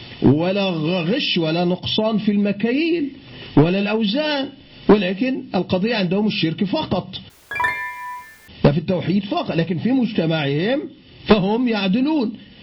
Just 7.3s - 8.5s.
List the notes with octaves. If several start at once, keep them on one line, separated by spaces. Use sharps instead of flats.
B5 G#6 A6 C7 D7